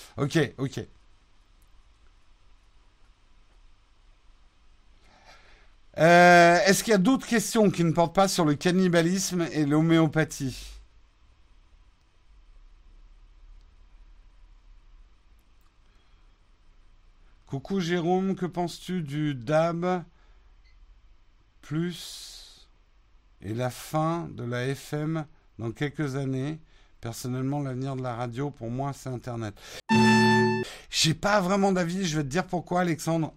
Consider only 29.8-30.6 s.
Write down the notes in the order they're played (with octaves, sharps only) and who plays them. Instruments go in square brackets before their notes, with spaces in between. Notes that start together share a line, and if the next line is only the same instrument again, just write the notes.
[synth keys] A#2 D#3 A3 [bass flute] F#4 [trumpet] A5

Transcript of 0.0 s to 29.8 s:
Ok, ok. Euh, est-ce qu'il y a d'autres questions qui ne portent pas sur le cannibalisme et l'homéopathie? Coucou Jérôme, que penses-tu du DAB plus et la fin de la FM dans quelques années Personnellement, l'avenir de la radio, pour moi, c'est Internet.